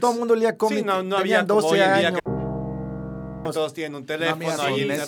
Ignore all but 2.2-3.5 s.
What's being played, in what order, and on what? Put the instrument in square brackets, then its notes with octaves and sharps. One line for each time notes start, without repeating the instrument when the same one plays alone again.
[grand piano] C2 C3 D#3